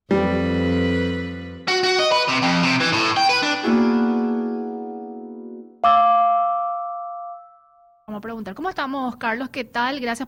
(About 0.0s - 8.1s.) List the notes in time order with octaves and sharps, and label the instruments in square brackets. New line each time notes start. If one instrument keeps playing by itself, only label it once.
[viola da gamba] F2 B4 [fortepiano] G3
[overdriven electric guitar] F#4
F#4
D#5
B4
C3
F2
C3
E3
A2
G5
B4
D4
[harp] A#3 B3 D4 E4 F#4 G#4
[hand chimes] F5 D6 E6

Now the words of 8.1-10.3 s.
vamos a preguntar. ¿Cómo estamos, Carlos? ¿Qué tal? Gracias